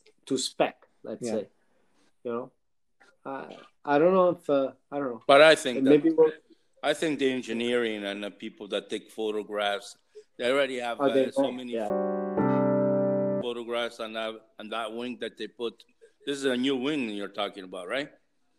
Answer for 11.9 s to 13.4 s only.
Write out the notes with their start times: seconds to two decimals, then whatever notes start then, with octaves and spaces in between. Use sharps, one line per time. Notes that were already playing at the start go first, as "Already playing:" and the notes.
Already playing: G3 D4 F#4 C5
12.37 C3 G3 D4 A4